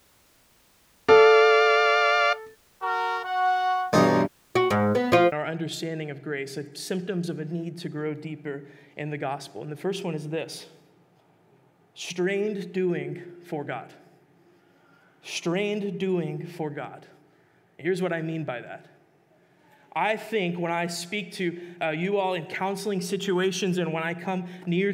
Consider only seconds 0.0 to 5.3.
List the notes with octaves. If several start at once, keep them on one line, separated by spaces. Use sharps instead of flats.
A4 D5 F5
F#4 A#4
F#4 F#5
B1 G2 E3 D#4
F#4
G#2
B3
F3 F4